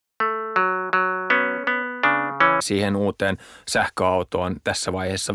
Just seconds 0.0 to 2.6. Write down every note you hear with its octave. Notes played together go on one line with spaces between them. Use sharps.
A3
F#3
F#3
B3 C#4
B3
C#3 D4
E3 C#4